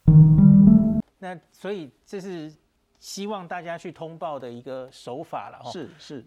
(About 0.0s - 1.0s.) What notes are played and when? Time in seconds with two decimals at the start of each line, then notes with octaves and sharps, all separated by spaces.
0.08 D#3
0.38 G3
0.67 A3